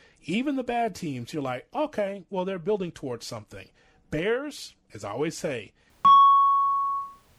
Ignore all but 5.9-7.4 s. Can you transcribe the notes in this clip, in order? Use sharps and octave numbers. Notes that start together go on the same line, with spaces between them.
C#6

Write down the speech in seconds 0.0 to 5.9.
Even the bad teams, you're like, okay, well, they're building towards something. Bears, as I always say,